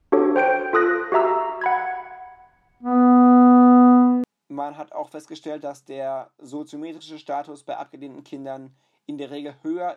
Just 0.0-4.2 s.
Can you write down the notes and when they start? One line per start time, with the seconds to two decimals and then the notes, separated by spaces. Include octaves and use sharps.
0.12 D4 F#4 G4 A4 C#5
0.36 C5 G5 G6 D7
0.73 F4 A4 D#6 F#6 A#6
1.12 F#4 G4 E5 A#5 E6
1.61 F#5 B5 G#6
2.83 B3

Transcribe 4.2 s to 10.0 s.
Man hat auch festgestellt, dass der soziometrische Status bei abgelehnten Kindern in der Regel höher